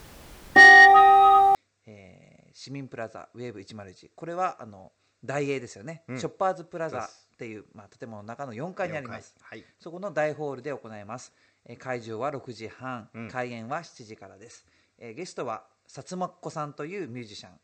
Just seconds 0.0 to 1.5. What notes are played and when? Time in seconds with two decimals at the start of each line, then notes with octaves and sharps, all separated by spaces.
0.56 G4 A#6
0.94 D#6